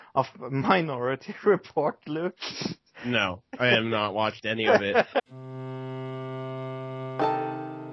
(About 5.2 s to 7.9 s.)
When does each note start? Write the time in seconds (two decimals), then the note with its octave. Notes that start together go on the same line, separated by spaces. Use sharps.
5.31 C3
7.19 D#3 A4 A5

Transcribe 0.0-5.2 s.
of Minority Report, Luke? no, I have not watched any of it.